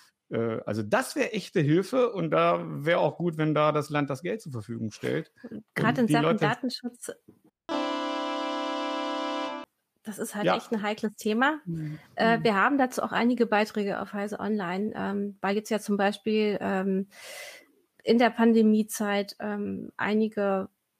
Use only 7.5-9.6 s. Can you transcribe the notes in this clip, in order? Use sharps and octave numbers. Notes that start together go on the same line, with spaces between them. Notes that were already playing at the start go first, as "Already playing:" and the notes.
C4 D4 E4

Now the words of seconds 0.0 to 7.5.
Äh, also das wäre echte Hilfe und da wäre auch gut, wenn da das Land das Geld zur Verfügung stellt. Gerade in Sachen Leute, Datenschutz